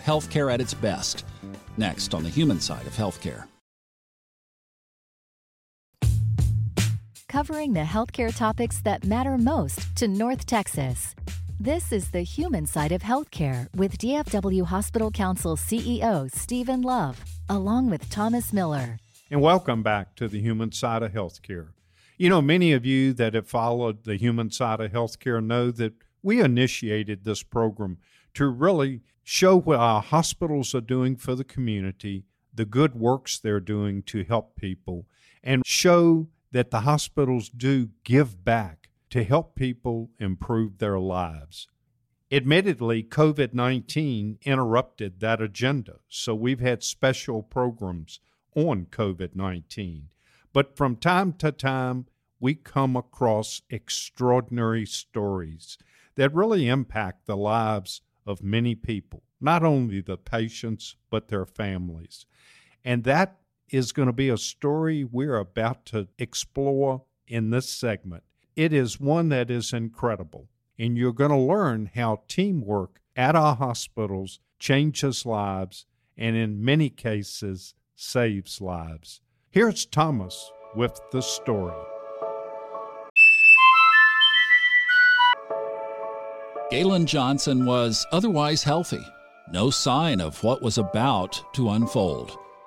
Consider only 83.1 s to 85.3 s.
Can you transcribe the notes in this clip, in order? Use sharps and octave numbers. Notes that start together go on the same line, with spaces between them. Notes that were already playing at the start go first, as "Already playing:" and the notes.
E7
C6
E6
A6
G7
B6
F#6
B5